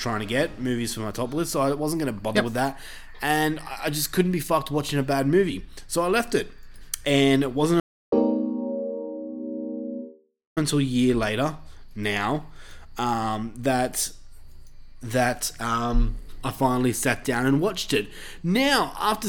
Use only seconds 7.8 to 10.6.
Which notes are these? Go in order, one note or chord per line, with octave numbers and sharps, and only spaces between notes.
A3 B3 D#4 G4 A#4 C#5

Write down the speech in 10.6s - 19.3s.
until a year later now um, that that um, I finally sat down and watched it. Now, after